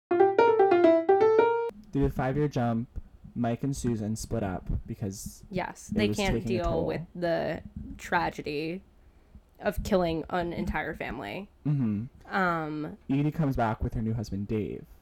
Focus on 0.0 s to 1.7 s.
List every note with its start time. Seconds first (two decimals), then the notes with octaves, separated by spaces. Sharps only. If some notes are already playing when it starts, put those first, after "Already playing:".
0.11 F4
0.20 G4
0.39 A#4
0.47 A4
0.59 G4
0.71 F4
0.84 E4
1.09 G4
1.21 A4
1.39 A#4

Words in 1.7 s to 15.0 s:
Do the five year jump, Mike and Susan split up because Yes, they can't deal with the tragedy of killing an entire family. hmm Um, Edie comes back with her new husband Dave,